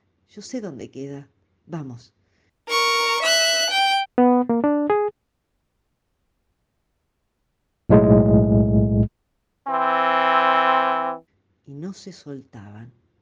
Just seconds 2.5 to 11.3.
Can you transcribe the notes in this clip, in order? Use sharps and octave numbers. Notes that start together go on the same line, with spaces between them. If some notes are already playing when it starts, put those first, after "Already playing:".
A#4 C#6
E5 F#6
G5
B3
A#3
D4
G#4
B1 A2 G#3
E3 C4